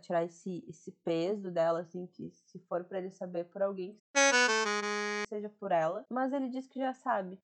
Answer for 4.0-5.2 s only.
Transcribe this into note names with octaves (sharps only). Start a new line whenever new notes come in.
C#4
B3
A3
G#3
G#3